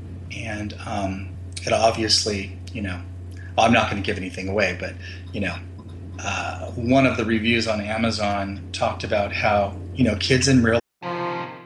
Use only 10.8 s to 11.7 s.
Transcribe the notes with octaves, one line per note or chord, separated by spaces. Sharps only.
C3 D#3 F3